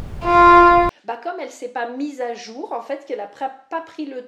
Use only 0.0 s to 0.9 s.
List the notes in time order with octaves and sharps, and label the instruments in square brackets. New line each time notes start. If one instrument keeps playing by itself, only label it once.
[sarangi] F4